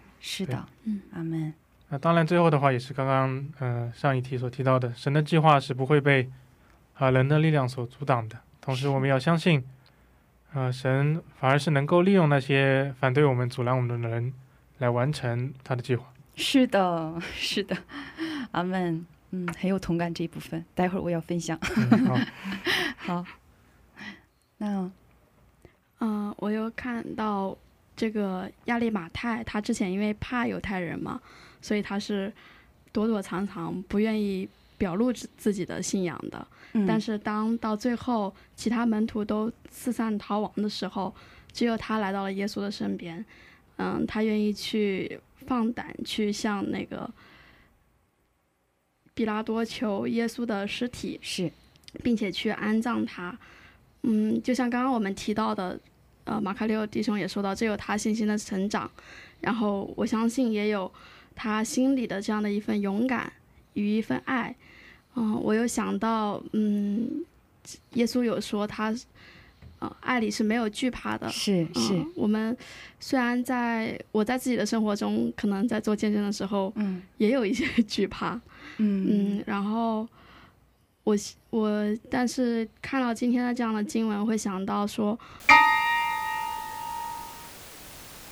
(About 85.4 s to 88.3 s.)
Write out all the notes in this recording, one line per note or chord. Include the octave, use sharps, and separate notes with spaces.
A5 A#5 D#6 A#6 C7 D7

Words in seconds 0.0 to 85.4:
是的，嗯，阿门。那当然，最后的话也是刚刚呃上一题所提到的，神的计划是不会被。啊，人的力量所阻挡的。同时，我们要相信，啊，神反而是能够利用那些反对我们、阻拦我们的人，来完成他的计划。是的， 是的，阿门。嗯，很有同感这一部分。待会儿我要分享。好，好。那，嗯，我又看到这个亚利马泰，他之前因为怕犹太人嘛，所以他是躲躲藏藏，不愿意。表露自自己的信仰的，但是当到最后其他门徒都四散逃亡的时候，只有他来到了耶稣的身边。嗯，他愿意去放胆去向那个比拉多求耶稣的尸体，是，并且去安葬他。嗯，就像刚刚我们提到的，呃，马卡六弟兄也说到，这有他信心的成长。然后我相信也有他心里的这样的一份勇敢。与一份爱。嗯，我又想到，嗯，耶稣有说他，呃，爱里是没有惧怕的。是是，嗯，我们虽然在我在自己的生活中，可能在做见证的时候，嗯也有一些 惧怕，嗯嗯，然后我我但是看到今天的这样的经文，会想到说，